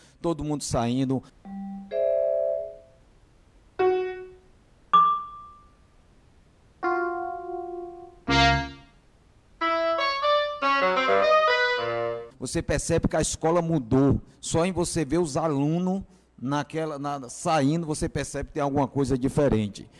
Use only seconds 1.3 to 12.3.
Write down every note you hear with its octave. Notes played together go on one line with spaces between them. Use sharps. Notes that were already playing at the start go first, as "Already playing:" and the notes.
G3
G#4 C5 D5 E5
F#4
D6
F4 F#4
C#2 A#3
E4
C#5
D5
C#4
F#3
C4
G2
D#5
B4
A#2